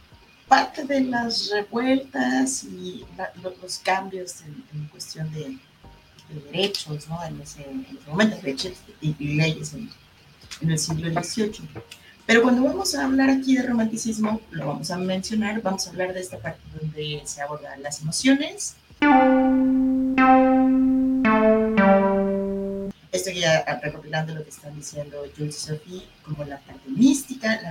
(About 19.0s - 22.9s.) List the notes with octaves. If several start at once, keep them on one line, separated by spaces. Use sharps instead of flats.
D4
C4
C4
A3
G3